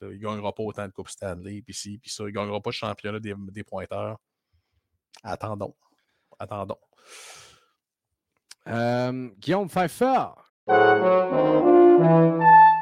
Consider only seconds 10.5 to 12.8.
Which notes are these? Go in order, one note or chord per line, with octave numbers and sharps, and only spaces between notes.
A2 F#3 G#4 A4 C5 F#5
F#3
D2 D#3 C4
D4 F4
E3
A5